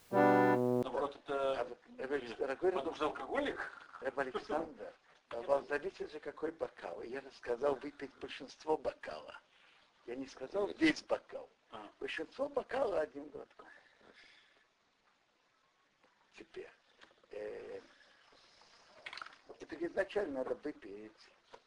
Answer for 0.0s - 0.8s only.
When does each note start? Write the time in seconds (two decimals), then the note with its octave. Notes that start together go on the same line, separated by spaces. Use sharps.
0.12 B2 G3 B3 D4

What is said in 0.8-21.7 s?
наоборот, а это... вы- Раб- дорогой Раб- Потому что алкоголик. Раб Александр, а вам зависит же какой бокал. Я же сказал выпить большинство бокала. Я не сказал весь бокал. А. Большинство бокала одним глотком. Теперь. э, это изначально надо выпить